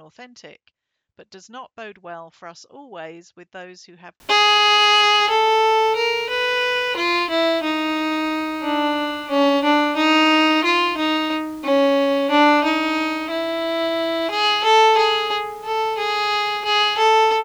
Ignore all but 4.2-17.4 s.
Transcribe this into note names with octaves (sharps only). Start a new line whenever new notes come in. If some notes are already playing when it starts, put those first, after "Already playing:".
G#4
A4
A#4
B4
F4
E4
D#4
D4
C#4
D4
D#4
F4
D#4
C#4
D4
D#4
E4
G#4
A4
G#4
A4
G#4
G#4
A4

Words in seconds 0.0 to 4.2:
authentic, but does not bode well for us always with those who have